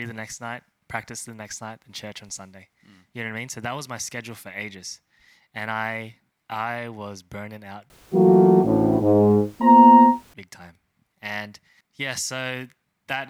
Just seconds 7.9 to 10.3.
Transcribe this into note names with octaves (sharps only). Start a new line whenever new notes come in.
E3 F#3 A3 A#3 F4 F#4
A1 D2 A2
G#2
A#3 B3 F4 C5 A#5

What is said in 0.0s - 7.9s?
the next night, practice the next night, and church on Sunday. You know what I mean? So that was my schedule for ages, and I I was burning out